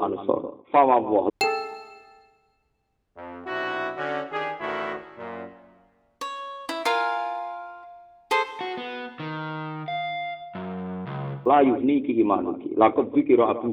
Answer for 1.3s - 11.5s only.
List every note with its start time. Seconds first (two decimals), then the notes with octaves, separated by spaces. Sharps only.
1.41 G#4 A4 G5 E7
3.16 F2
3.46 B1 C3 D4 E4 F#4
3.96 D3 C#4 F#4
4.31 D#3 D4 G4 G#4
4.60 A1 D2 D#3 A3 E4 F#4
5.18 F#2 A#2
6.21 C#5
6.69 E4 E5
6.85 F4 A#4 F5 G#5
8.31 G#4 A4 C5
8.61 F#4
8.77 B3
9.20 D#3
9.88 F5
10.55 F#2
11.06 C#2